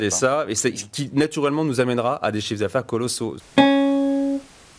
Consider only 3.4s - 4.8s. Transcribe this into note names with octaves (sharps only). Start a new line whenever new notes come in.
C#4